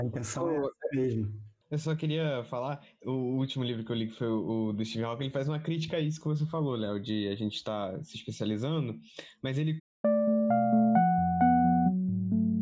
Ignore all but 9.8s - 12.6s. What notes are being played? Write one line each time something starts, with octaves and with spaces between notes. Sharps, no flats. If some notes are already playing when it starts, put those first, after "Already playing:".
A3 D5
A3
B2 F5
A3
F3 F#5
F2
B3 F#5
F3
F#3
G#2
A3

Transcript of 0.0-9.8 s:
intenção é essa mesmo. Eu só queria falar, o último livro que eu li, que foi o do Steve Hawking, ele faz uma crítica a isso que você falou, Léo, de a gente estar tá se especializando, mas ele